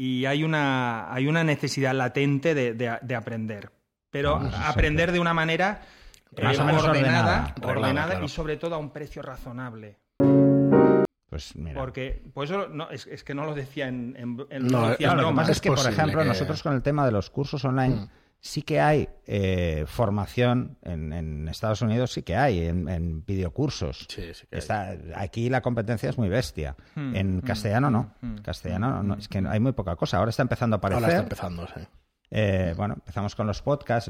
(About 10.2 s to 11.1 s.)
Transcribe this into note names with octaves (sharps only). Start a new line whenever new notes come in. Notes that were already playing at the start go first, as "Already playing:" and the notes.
Already playing: C#3 F#3 A3 C#4
G3 C4 D#4 F#4 A#4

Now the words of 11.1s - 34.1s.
Pues mira. Porque, pues eso no, es, es que no lo decía en, en, en- No, lo decía en claro, Claro, lo que pasa es es que, por ejemplo, que- nosotros con el tema de los cursos online, sí que hay eh, formación en, en Estados Unidos, sí que hay en, en videocursos. Sí, sí que hay. Está, aquí la competencia es muy bestia. Hmm, en castellano no. Castellano no, no, es que hay muy poca cosa. Ahora está empezando a aparecer. Ahora está empezando, sí. Eh, bueno, empezamos con los podcasts.